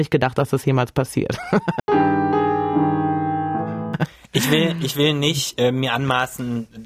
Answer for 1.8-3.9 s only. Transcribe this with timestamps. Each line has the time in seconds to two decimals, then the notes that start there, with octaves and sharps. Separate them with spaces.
1.88 G#4
1.92 G2 D#3 G4
2.33 G#4
2.73 G2 D#3
3.55 A2 E3